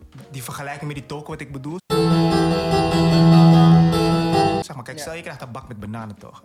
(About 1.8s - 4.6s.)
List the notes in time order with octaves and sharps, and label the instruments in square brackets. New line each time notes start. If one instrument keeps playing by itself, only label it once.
[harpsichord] E2 A4
E3
E2 G4
E3
E2 G4
E3 E4
E2 D4
E3 B3
E2 B3
E2
E3 A4
E3
G2 G4